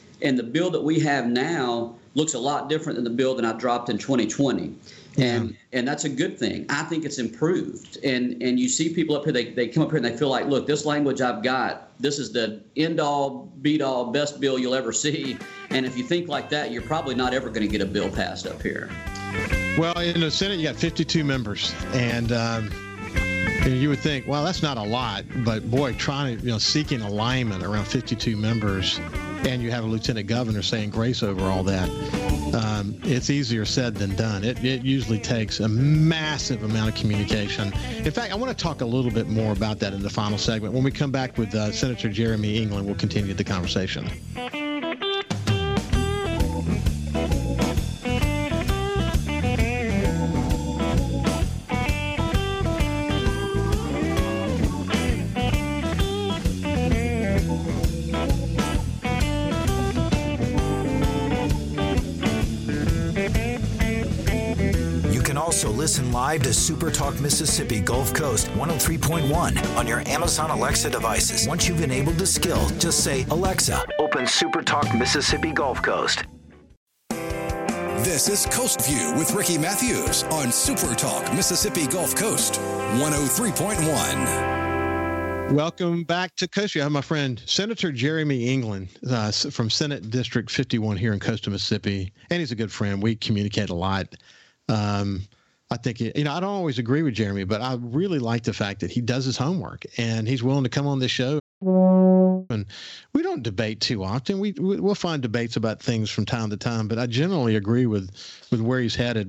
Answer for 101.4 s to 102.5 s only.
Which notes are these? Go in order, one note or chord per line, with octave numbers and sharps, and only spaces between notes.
F#3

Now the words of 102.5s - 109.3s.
And we don't debate too often. We we'll find debates about things from time to time, but I generally agree with with where he's headed.